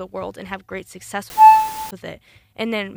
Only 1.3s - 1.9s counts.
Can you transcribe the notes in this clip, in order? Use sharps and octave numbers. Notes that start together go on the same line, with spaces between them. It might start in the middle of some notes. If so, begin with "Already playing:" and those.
A5